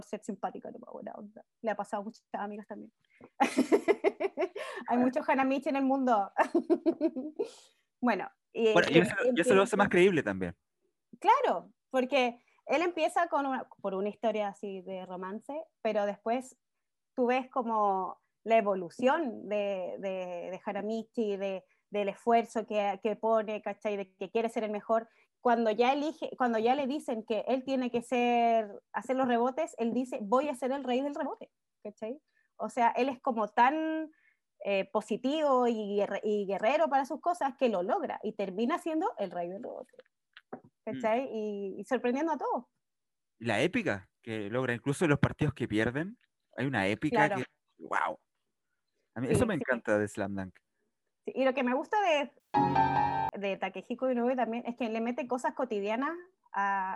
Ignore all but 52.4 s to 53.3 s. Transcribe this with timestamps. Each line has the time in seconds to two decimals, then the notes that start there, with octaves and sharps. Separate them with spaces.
52.54 F2 C#3 F#3 G#5 A#5
52.75 G5 A5
52.96 G#5 A#5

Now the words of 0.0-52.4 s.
ser simpática, no buena onda. Le ha pasado a muchas amigas también. Hay muchos Hanamichi en el mundo. bueno, y, bueno, y, eso, lo hace más creíble también. Claro, porque él empieza con por una historia así de romance, pero después tú ves como la evolución de, de, de Haramichi, de, del esfuerzo que, que, pone, ¿cachai? De que quiere ser el mejor. Cuando ya, elige, cuando ya le dicen que él tiene que ser, hacer los rebotes, él dice, voy a ser el rey del rebote, ¿cachai? O sea, él es como tan eh, positivo y, y, guerrero para sus cosas que lo logra y termina siendo el rey del rebote, ¿cachai? Mm. Y, y, sorprendiendo a todos. La épica que logra, incluso en los partidos que pierden, hay una épica que, wow. A mí, eso me encanta de Slam Dunk. Y lo que me gusta de,